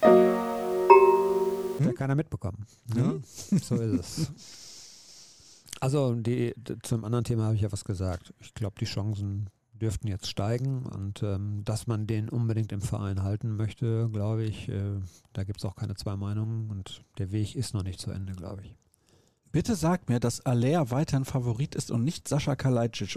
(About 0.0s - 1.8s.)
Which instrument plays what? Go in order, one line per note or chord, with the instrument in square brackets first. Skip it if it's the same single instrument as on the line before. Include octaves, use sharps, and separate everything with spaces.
[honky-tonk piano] F#3 A#3 D#5
[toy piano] F#4 G4 A#5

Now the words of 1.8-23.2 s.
hat ja keiner mitbekommen. Ja? Mhm. So ist es. Also die, zum anderen Thema habe ich ja was gesagt. Ich glaube, die Chancen dürften jetzt steigen und ähm, dass man den unbedingt im Verein halten möchte, glaube ich, äh, da gibt es auch keine zwei Meinungen und der Weg ist noch nicht zu Ende, glaube ich. Bitte sagt mir, dass Alea weiterhin Favorit ist und nicht Sascha Kalajdzic.